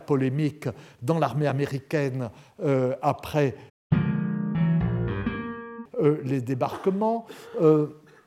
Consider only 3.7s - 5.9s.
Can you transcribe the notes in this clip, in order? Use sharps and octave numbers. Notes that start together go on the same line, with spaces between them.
D3 F3 G#3 A#3
E3 F#3
A#1
G2
A#3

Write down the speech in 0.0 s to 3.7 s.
polémique, dans l'armée américaine euh, après